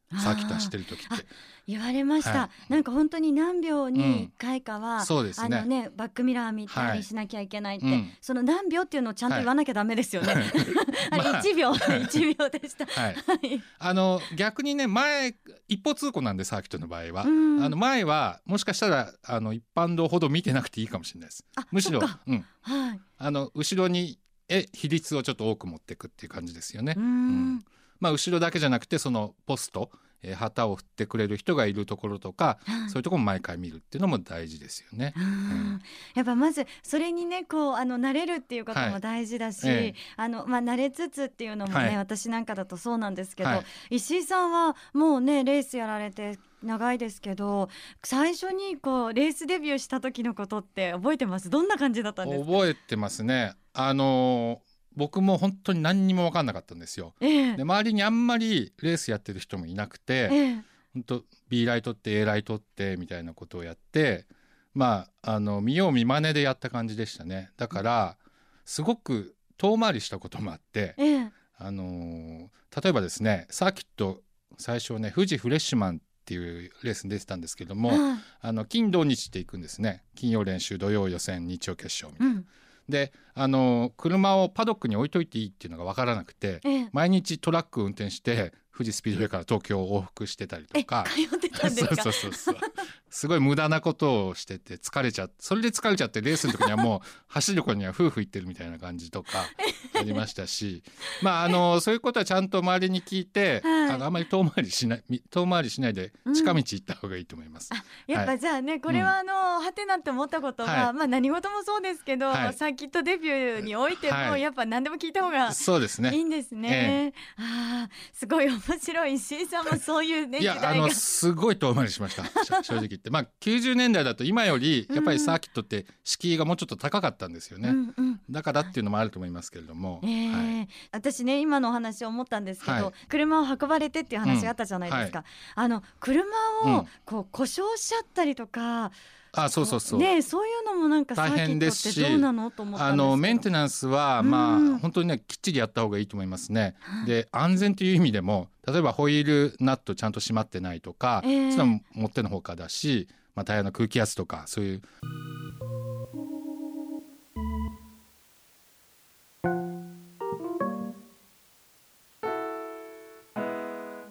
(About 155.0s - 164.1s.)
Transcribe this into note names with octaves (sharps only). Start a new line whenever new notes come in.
B2 D#3 D#6 F#6
A#2 C5
C#4 D#4
D2 A3 B5
F3 F#5
G4 A#4 A#5
E4 F4
G3 A#3 C#5
E4 F#4 A4
G#3 B3 E4